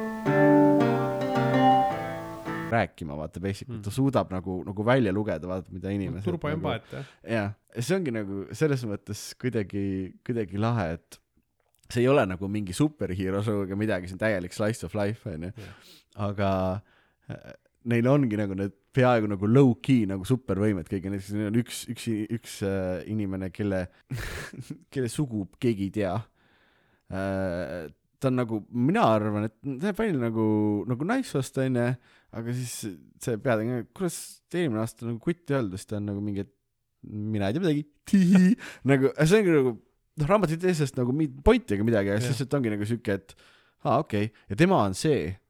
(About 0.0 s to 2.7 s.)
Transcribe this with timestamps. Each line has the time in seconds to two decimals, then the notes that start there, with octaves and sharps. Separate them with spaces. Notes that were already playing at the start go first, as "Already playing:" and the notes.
Already playing: A3
0.26 D3 G3
0.80 C3 G3 A#3
1.21 C4
1.35 C3 G3 A#3
1.54 C4
1.71 C4
1.90 A2 E3 A3
2.45 A2 E3 A3